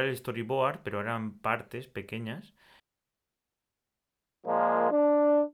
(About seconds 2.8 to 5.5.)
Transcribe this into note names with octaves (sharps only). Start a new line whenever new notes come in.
A#2 F3 G#3 A#3
D4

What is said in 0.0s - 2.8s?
el storyboard, pero eran partes pequeñas